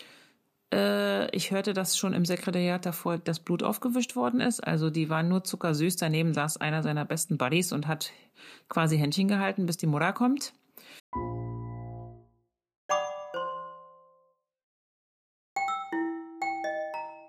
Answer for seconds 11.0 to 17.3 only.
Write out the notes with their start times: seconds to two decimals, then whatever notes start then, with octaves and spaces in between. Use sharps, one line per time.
11.13 A#1 B5
12.89 D5 F#5 G5 B5 D6 D#6
13.34 C5 C6
15.56 G5
15.68 E6
15.92 E4
16.42 G5
16.64 D#5
16.94 A#5